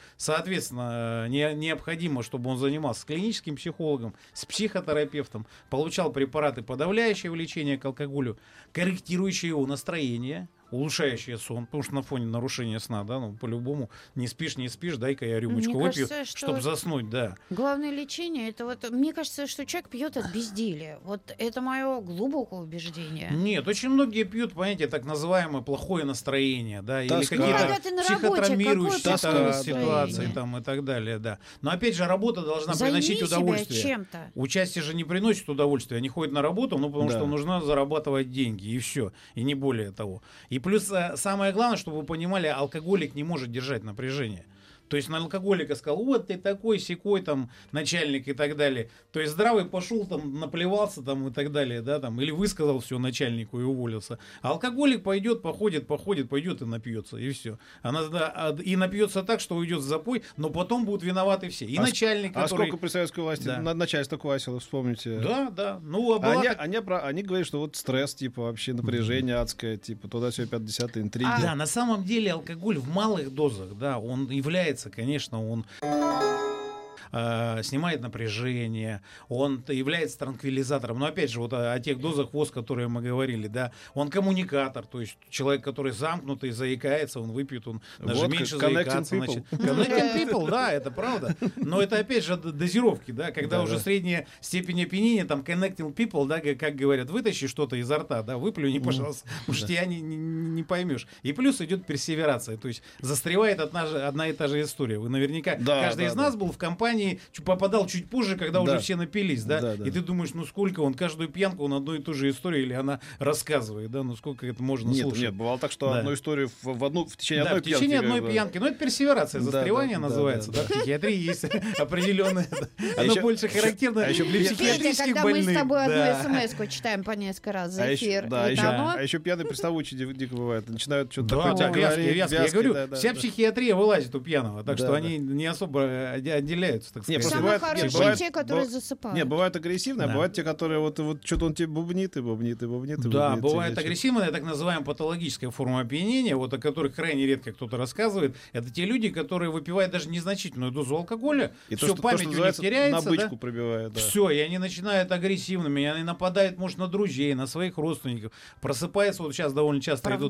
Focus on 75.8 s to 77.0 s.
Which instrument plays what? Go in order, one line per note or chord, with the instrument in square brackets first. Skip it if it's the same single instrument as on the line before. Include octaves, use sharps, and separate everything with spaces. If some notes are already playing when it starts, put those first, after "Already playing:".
[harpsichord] D3
D4
E4
C4
G#4